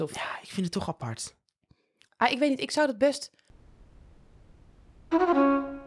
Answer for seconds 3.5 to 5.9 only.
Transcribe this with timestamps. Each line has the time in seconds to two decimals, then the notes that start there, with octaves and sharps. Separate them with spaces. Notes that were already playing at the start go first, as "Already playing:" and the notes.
5.12 E4
5.19 F#4
5.27 F4
5.34 C#4